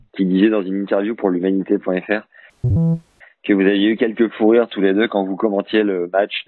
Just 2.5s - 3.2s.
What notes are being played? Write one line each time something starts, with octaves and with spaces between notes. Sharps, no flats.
B2
G2
E3